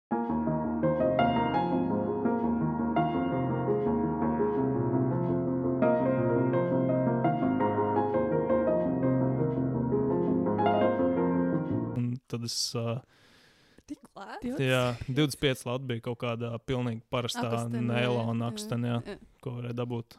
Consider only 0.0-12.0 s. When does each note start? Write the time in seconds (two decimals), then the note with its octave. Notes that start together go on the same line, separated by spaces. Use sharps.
0.11 A#3 G#5
0.29 D#2
0.47 D#3 D#5
0.64 D#2
0.83 D#3 C5
1.00 F1 D#5
1.19 D#2 F5
1.36 A#3 A#5
1.54 F3 G#5
1.72 G#1
1.90 G#2
2.07 G#3
2.25 A#3
2.43 D#2
2.61 D#3
2.79 D#2
2.96 D#3 F5
3.14 F2
3.32 C3
3.50 A#3
3.68 G#3
3.86 D#2
4.03 D#3
4.22 D#2
4.39 G#3
4.57 C2
4.75 A#2
4.93 C2
5.11 F3
5.29 F2
5.47 C3
5.64 F2
5.82 A#3 D#5
6.00 C2
6.06 C5
6.17 A#2
6.29 A#4
6.36 C2
6.53 F3 C5
6.71 C2
6.89 C3 D#5
7.07 A#3
7.24 D#3 F5
7.42 G#1
7.60 G#2 A#5
7.78 G#3
7.96 G#3 G#5
8.14 D#2 C5
8.31 D#3 A#4
8.49 D#2 C5
8.67 F3 D#5
8.85 C2
9.03 C3 C5
9.20 C2
9.39 D#3 A#4
9.57 F1
9.74 D#2
9.92 G#3
10.10 F3
10.27 G#1
10.46 G#2
10.58 G#5
10.63 G#3 F5
10.74 D#5
10.81 A#3 C5
10.99 F2
11.17 F3 A#4
11.35 F2
11.53 D#3
11.70 A#1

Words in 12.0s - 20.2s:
Un tad es, uh, Tik lēti. jā, 25 latu bija kaut kādā pilnīgi parastā neilona Jā. ko varēja dabūt.